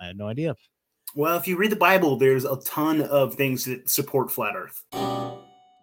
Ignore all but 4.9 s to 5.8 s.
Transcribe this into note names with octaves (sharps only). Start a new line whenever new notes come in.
C#2 B2 G3 B3 D4 F#5